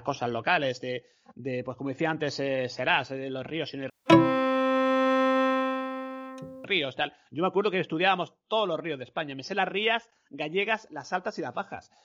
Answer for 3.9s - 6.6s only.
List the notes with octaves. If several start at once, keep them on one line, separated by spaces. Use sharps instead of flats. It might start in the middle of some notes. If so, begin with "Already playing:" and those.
C4 E4 C#5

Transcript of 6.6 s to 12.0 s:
ríos, tal. Yo me acuerdo que estudiábamos todos los ríos de España. Me sé las rías gallegas, las altas y las bajas.